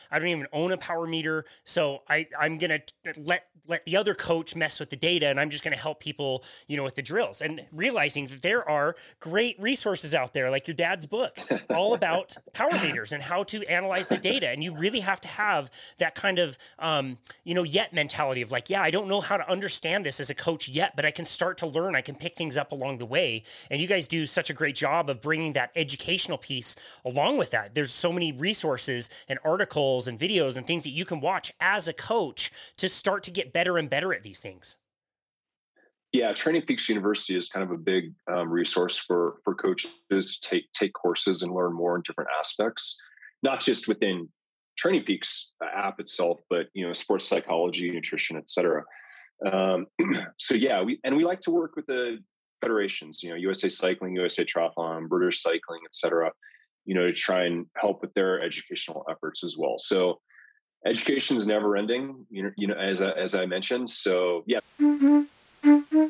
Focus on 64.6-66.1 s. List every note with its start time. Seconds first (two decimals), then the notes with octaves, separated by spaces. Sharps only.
64.80 D4
65.00 C#4
65.08 D4
65.64 D4
65.92 D#4